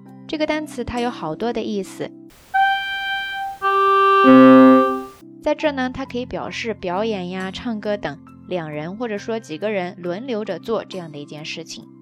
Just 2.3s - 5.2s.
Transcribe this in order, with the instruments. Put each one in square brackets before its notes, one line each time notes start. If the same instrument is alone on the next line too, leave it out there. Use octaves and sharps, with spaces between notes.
[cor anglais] G5
G4
[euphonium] C4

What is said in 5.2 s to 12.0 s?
在这呢它可以表示表演呀、唱歌等，两人或者说几个人轮流着做这样的一件事情。